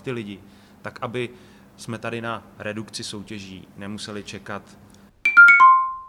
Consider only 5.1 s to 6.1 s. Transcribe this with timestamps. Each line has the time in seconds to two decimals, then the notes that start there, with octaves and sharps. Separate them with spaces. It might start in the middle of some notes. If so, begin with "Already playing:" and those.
5.25 D7
5.37 F6
5.48 C#7
5.60 C6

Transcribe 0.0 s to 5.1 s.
ty lidi, tak aby jsme tady na redukci soutěží nemuseli čekat